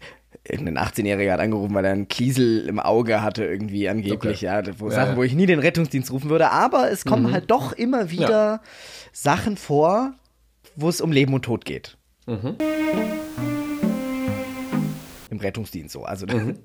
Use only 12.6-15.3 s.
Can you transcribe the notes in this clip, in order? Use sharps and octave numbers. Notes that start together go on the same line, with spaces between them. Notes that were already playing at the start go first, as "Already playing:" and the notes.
Already playing: D#4
F#3 A3
B2 D4
F#3 A3 C4
G#2
D#3 G#3 B3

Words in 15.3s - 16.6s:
Im Rettungsdienst so. Also das mhm.